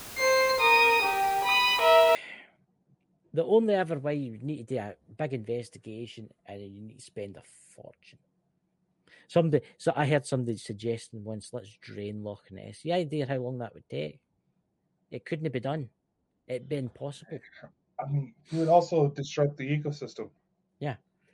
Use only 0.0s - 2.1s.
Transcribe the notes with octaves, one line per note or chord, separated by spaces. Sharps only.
C5 C7
A#4 D#6
G4
B5 D#6
A#4 E5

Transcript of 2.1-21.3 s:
The only ever way you need to do a big investigation and you need to spend a fortune. Somebody, so I heard somebody suggesting once, let's drain Loch Ness. You idea how long that would take? It couldn't be done. It'd be impossible. I mean, you would also disrupt the ecosystem. Yeah,